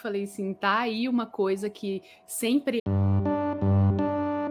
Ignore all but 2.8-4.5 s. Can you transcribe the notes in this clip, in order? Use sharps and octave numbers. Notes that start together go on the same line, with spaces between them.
G2
D4
G2
D4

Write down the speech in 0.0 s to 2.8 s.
falei assim, tá aí uma coisa que sempre